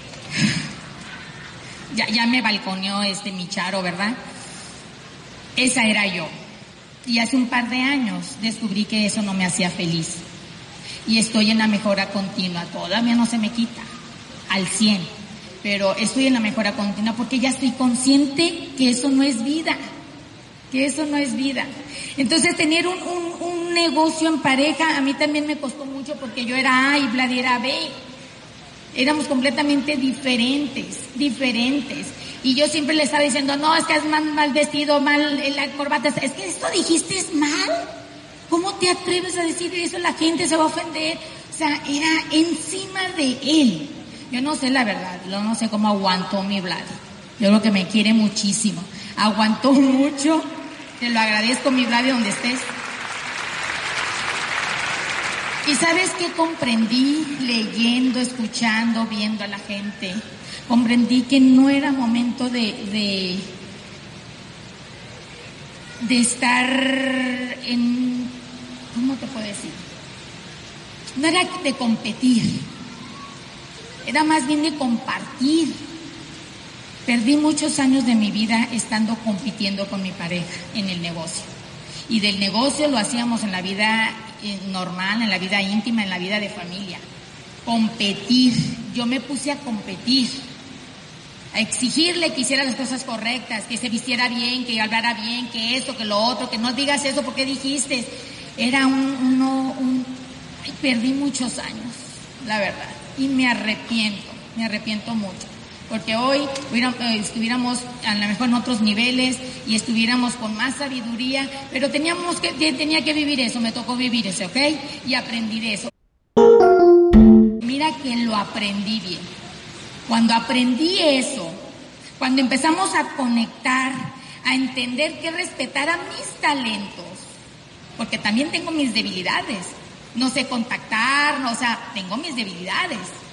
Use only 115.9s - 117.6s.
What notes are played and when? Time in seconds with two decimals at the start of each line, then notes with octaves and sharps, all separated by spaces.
116.37 A#3 G#4 A#4
116.60 F#4 F5
116.79 F4
117.13 A3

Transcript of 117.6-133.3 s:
Mira que lo aprendí bien. Cuando aprendí eso, cuando empezamos a conectar, a entender que respetar a mis talentos porque también tengo mis debilidades. No sé contactar, o sea, tengo mis debilidades,